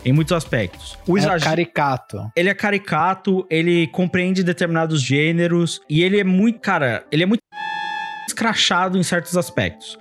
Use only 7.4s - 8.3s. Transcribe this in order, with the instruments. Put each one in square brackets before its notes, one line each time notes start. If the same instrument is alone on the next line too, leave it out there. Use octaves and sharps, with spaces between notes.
[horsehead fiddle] G#5 A5